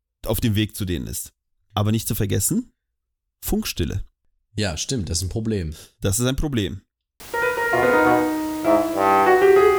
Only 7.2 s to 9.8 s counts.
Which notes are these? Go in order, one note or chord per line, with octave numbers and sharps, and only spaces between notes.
A#4
B4
A#4
B2 F4
B3
D#4
B2
G#2 E4
G2
F#4
G4
G#4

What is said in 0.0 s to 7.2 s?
auf dem Weg zu denen ist. Aber nicht zu vergessen, Funkstille. Ja, stimmt, das ist ein Problem. Das ist ein Problem.